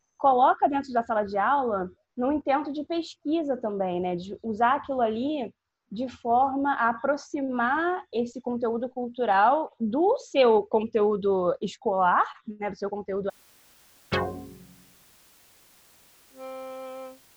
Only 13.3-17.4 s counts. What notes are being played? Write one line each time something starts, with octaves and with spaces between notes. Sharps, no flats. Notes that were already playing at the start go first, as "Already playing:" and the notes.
A#1 F#2 C#3 G#3 F#4 C5
C4